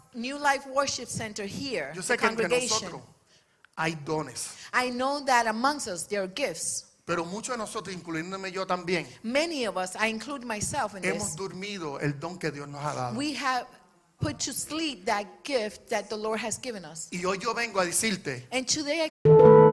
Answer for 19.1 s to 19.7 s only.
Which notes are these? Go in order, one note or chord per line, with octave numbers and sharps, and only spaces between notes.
D#3 A4
B4
A3 A4